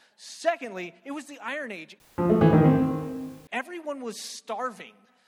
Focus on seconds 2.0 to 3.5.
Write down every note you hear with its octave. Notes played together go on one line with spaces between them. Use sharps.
F3
A3
E3
D#3
C4